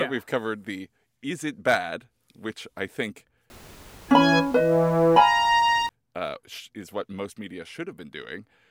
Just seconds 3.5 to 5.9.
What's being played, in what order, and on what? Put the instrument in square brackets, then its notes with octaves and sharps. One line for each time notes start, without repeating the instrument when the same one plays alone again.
[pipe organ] E3 G#5 [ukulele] C#4 B5
[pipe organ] E3 [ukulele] B4 D#5
[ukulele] F5 G#5 B5 [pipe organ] A#5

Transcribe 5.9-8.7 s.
uh, sh- is what most media should have been doing,